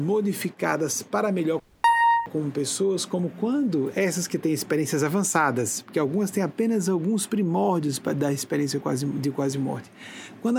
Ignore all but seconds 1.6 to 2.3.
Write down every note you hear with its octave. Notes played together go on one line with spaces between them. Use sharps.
A#5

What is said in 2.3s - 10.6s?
como pessoas, como quando essas que têm experiências avançadas, porque algumas têm apenas alguns primórdios da experiência de quase morte. Quando